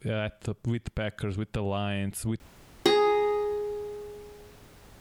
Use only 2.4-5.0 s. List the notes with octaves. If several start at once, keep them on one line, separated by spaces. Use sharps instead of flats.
G#4 A#5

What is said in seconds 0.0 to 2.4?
at with Packers, with the Lions, with